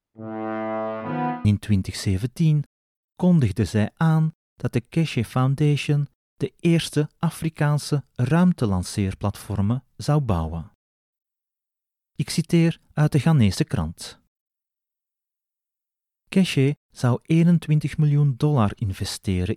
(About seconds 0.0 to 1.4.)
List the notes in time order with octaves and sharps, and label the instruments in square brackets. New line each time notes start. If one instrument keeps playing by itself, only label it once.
[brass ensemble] A2
D#3 F3 B3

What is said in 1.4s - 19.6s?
in 2017 kondigden zij aan dat de Keshe Foundation de eerste Afrikaanse ruimtelanceerplatformen zou bouwen. Ik citeer uit de Ghanese krant. Keshe zou 21 miljoen dollar investeren